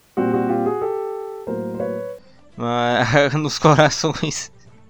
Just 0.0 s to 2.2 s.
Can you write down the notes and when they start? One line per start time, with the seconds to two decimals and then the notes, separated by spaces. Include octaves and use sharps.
0.17 A#2 G3 C4 F#4
0.34 F#4
0.49 F4 G4
0.66 F#4 G#4
0.81 G4 A4
1.47 A2 F#3 A#3 A#4 C5
1.74 C5
1.80 B4 C#5